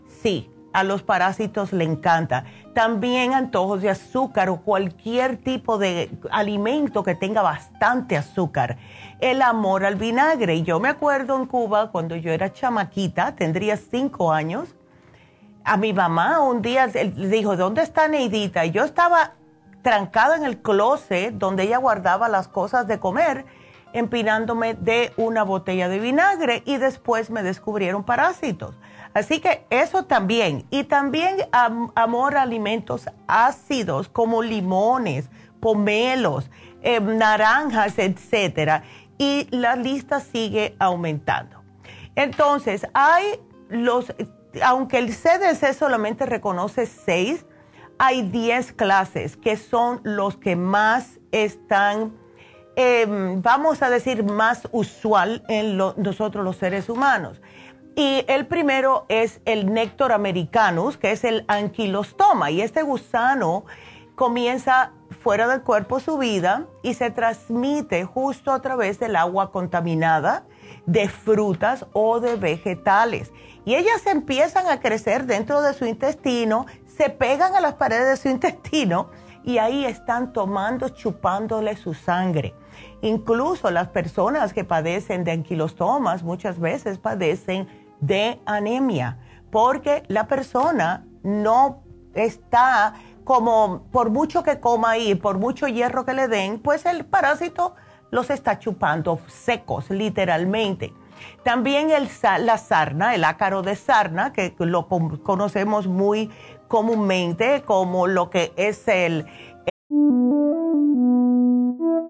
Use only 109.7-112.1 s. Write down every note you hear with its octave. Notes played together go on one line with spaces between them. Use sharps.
D4
B3
D4
E4
D4
B3
E4